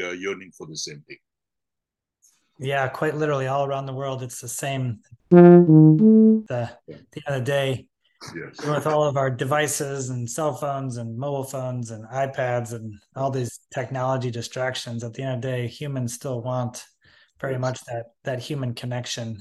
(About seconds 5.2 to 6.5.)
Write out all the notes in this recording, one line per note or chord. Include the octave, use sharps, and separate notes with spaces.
F3
D#3
A3